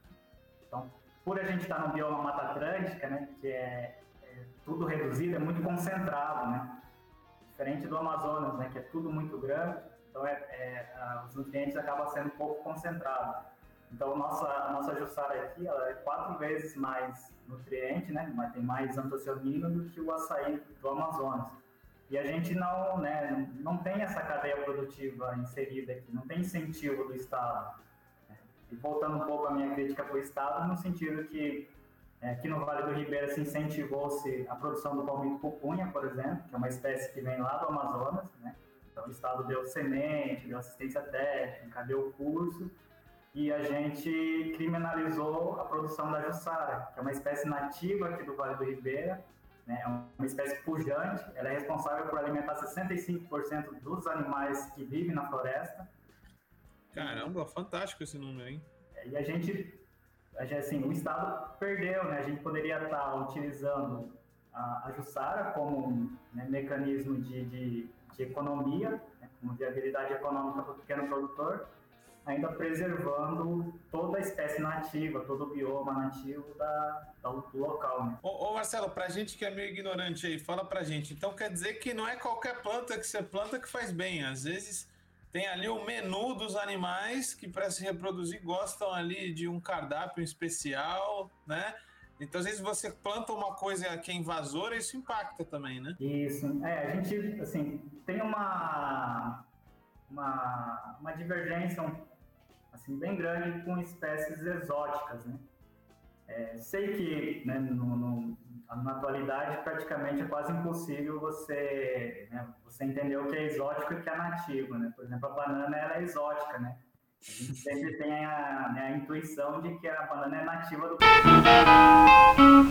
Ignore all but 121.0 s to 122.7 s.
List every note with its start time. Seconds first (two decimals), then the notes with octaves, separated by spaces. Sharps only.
121.02 A4 A#4 A5 E6
121.25 D#2 E4
121.45 E4 A#4 F5 G#5
121.66 D#4 B4 G#5
122.07 C5
122.38 C#4 E6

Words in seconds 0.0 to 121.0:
Então, por a gente estar no bioma Mata Atlântica, né, que é, é tudo reduzido, é muito concentrado, né? Diferente do Amazonas, né, que é tudo muito grande, então é, é, os nutrientes acabam sendo pouco concentrados. Então, nossa, a nossa Jussara aqui, ela é quatro vezes mais nutriente, né? Mas tem mais antocianina do que o açaí do Amazonas. E a gente não, né, não tem essa cadeia produtiva inserida aqui, não tem incentivo do Estado. E voltando um pouco à minha crítica para o Estado, no sentido que é, aqui no Vale do Ribeira se incentivou-se a produção do palmito pupunha, por exemplo, que é uma espécie que vem lá do Amazonas, né? Então o Estado deu semente, deu assistência técnica, deu curso, e a gente criminalizou a produção da jussara, que é uma espécie nativa aqui do Vale do Ribeira, né? é uma espécie pujante, ela é responsável por alimentar 65% dos animais que vivem na floresta, Caramba, fantástico esse número, hein? E a gente, assim, o Estado perdeu, né? A gente poderia estar utilizando a, a Jussara como né, mecanismo de, de, de economia, né, como viabilidade econômica para o pequeno produtor, ainda preservando toda a espécie nativa, todo o bioma nativo da, da do local. Né? Ô, ô Marcelo, para gente que é meio ignorante aí, fala para gente. Então quer dizer que não é qualquer planta que você planta que faz bem. Às vezes tem ali o menu dos animais que para se reproduzir gostam ali de um cardápio especial, né? Então, às vezes você planta uma coisa que é invasora, isso impacta também, né? Isso. É, a gente, assim, tem uma, uma, uma divergência, assim, bem grande com espécies exóticas, né? É, sei que né, no, no, na atualidade praticamente é quase impossível você, né, você entender o que é exótico e o que é nativo. Né? Por exemplo, a banana ela é exótica, né? A gente sempre tem a, né, a intuição de que a banana é nativa do